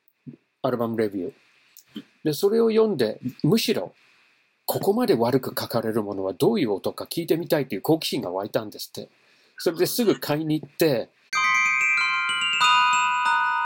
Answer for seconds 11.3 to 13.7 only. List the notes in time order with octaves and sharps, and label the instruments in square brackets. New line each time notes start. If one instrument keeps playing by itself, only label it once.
[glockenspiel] C6 D#6 G6 C7 D7
B6 C#7
C7 D7
C#7 D#7
D7 E7
C6 F6
F#7
F7
E7
B5 D#6 F#6 D#7 F7
E7 F#7
A#5 D#6 F#6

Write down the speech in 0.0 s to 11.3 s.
アルバムレビュー。で、それを読んで、むしろ、ここまで悪く書かれるものはどういう音か聞いてみたいという好奇心が湧いたんですって。それですぐ買いに行って、